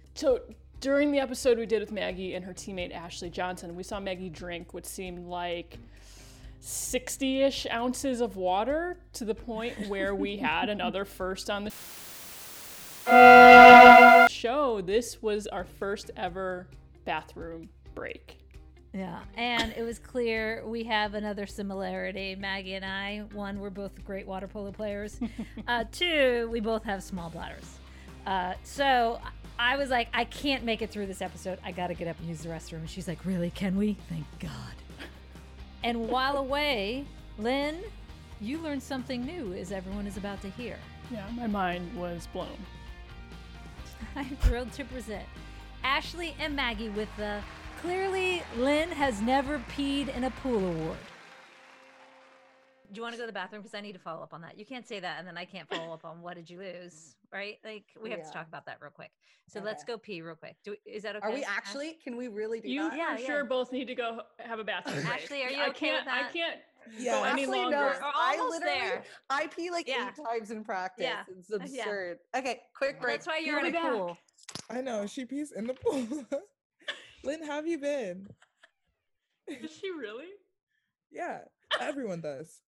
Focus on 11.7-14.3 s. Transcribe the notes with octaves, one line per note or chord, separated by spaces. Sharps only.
B3 F5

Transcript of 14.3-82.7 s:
show. This was our first ever bathroom break. Yeah, and it was clear we have another similarity. Maggie and I. One, we're both great water polo players. uh, two, we both have small bladders. Uh, so I was like, I can't make it through this episode. I got to get up and use the restroom. And she's like, Really? Can we? Thank God. And while away, Lynn, you learned something new, as everyone is about to hear. Yeah, my mind was blown. I'm thrilled to present Ashley and Maggie with the Clearly Lynn Has Never Peed in a Pool Award. Do you want to go to the bathroom? Because I need to follow up on that. You can't say that, and then I can't follow up on what did you lose, right? Like we have to talk about that real quick. So let's go pee real quick. Do we, is that okay? Are we actually? Can we really do You that? Yeah, for yeah. sure both need to go have a bathroom. break. Ashley, are you I okay can't. I that? can't Yeah. go any Ashley longer. knows. We're I almost literally, there. I pee like Yeah. eight times in practice. Yeah. It's Yeah. absurd. Okay, quick break. That's why you're We'll in be a back. pool. I know she pees in the pool. Lynn, how have you been? Is she really? Yeah, everyone does.